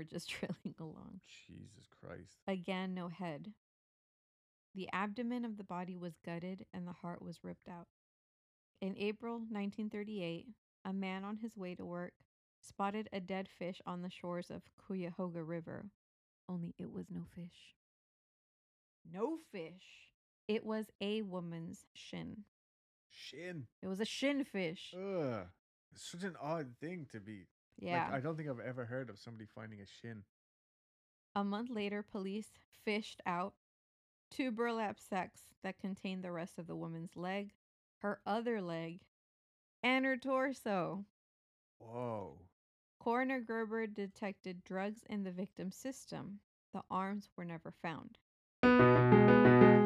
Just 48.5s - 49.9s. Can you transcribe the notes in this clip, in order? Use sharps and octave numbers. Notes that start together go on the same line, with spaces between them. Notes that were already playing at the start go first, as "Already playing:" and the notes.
B3
B2
B2
G#3
B3
B2
G#3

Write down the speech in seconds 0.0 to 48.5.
just trailing along. Jesus Christ. Again, no head. The abdomen of the body was gutted and the heart was ripped out. In April 1938, a man on his way to work spotted a dead fish on the shores of Cuyahoga River. Only it was no fish. No fish. It was a woman's shin. Shin. It was a shin fish. Ugh. It's such an odd thing to be. Yeah. Like, I don't think I've ever heard of somebody finding a shin. A month later, police fished out two burlap sacks that contained the rest of the woman's leg, her other leg, and her torso. Whoa. Coroner Gerber detected drugs in the victim's system. The arms were never found.